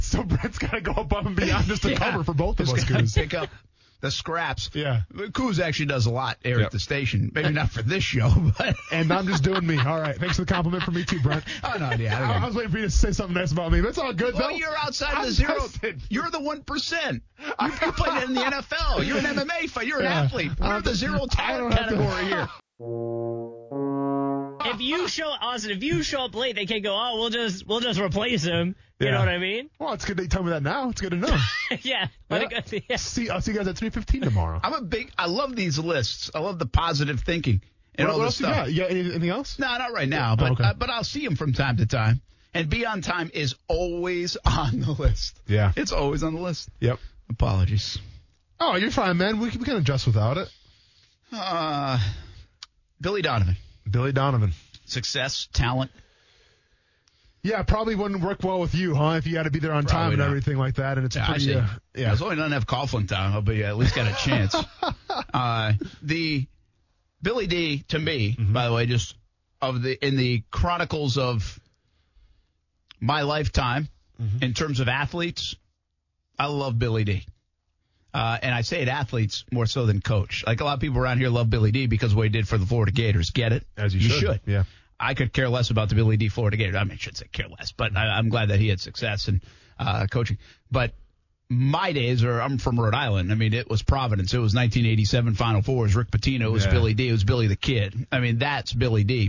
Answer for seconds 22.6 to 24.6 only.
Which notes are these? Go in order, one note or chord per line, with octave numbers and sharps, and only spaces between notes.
A#2
C#3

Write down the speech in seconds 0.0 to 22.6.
So Brent's got to go above and beyond just to Yeah. cover for both of us, gotta Coos. pick up the scraps. Yeah. Kuz actually does a lot here Yep. at the station. Maybe not for this show, but And I'm just doing me. All right. Thanks for the compliment for me too, Brent. oh no, yeah. I, I was waiting for you to say something nice about me, That's all good Well, though. you're outside I'm the zero. tested. You're the one percent. You, you played in the NFL. You're an MMA fighter. You're an Yeah. athlete. We're the zero talent don't have to- category here.